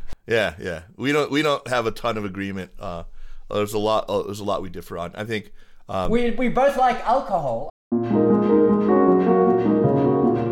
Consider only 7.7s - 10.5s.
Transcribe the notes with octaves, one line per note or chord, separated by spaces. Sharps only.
A#2
G#3 D#4 A#4
G#3
D#4 A#4
G#3
C#4 F#4 A#4
F#3
A#3 F#4
A#2
G#3 D#4 A#4
C#3
A#3 F#4
A#2